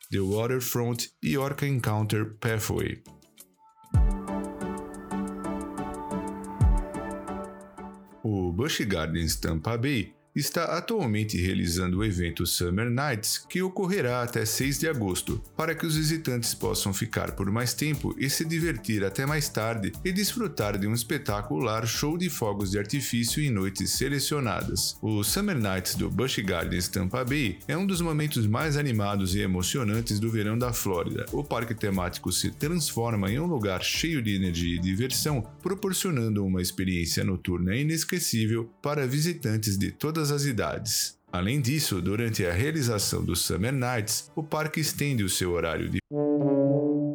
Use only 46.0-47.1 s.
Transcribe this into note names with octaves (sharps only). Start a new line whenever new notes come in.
D3
C#3
D3